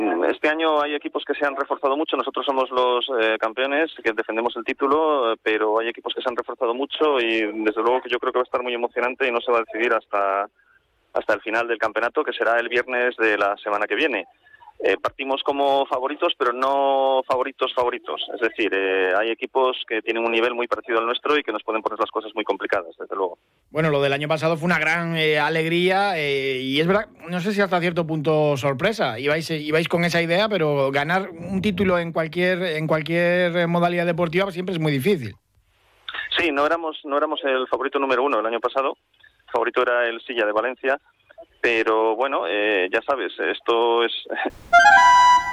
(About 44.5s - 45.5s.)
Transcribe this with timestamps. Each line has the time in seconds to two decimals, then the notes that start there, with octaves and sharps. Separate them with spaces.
44.73 F5
44.79 G6
44.85 G#5
44.91 G5
44.97 B5